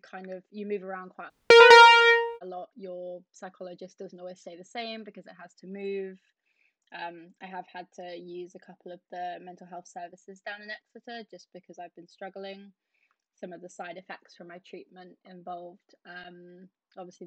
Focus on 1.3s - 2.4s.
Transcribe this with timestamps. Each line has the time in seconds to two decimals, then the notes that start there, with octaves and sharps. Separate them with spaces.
1.50 A#4
1.60 B4
1.70 A#4